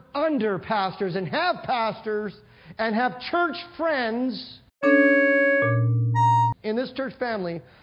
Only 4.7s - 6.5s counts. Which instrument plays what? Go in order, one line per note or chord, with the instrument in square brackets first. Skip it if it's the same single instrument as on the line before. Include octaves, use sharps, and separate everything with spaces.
[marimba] C#4 D4 A4 [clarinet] C#5
[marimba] A#2
[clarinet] A#5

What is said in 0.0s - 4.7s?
under pastors and have pastors and have church friends